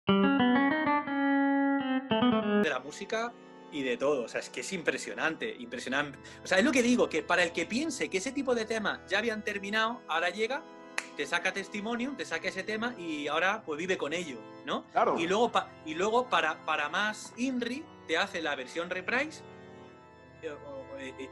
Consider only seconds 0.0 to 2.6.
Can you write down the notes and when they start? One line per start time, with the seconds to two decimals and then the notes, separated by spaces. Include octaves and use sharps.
0.09 G3
0.24 C#4
0.40 B3
0.55 C#4
0.71 D#4
0.86 D4
1.07 C#4
1.80 C4
2.11 A3
2.22 B3
2.32 A3
2.43 G#3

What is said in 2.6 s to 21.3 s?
de la música y de todo. O sea, es que es impresionante, impresionante. O sea, es lo que digo, que para el que piense que ese tipo de temas ya habían terminado, ahora llega, te saca testimonio, te saca ese tema y ahora pues vive con ello, ¿no? Claro. Y luego, y luego para, para más Inri, te hace la versión reprise eh,